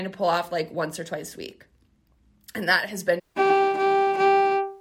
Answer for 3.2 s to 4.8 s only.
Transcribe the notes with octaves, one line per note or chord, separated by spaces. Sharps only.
G4
G4
G4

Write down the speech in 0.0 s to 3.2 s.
to pull off like once or twice a week. And that has been